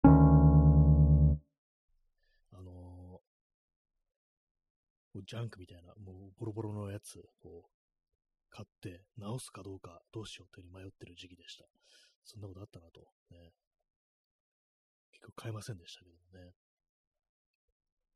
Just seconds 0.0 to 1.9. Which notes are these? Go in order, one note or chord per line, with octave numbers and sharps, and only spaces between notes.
D2 D#3 C#4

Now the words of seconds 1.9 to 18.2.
あのー、ジャンクみたいな、もうボロボロのやつ、こう、買って直すかどうかどうしようといううに迷ってる時期でした。そんなことあったなと、ね。結局買えませんでしたけどもね。